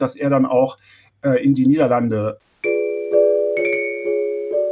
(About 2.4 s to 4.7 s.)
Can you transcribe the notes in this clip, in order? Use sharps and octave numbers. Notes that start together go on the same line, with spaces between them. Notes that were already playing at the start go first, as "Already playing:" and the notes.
F4 G#4 B4 D5 D7
F4 G#4 B4 D5
F4 G#4 C#5 C#7
D7
C#7
F4 G#4 C#5
F#4 A4 D5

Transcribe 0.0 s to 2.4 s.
dass er dann auch äh, in die Niederlande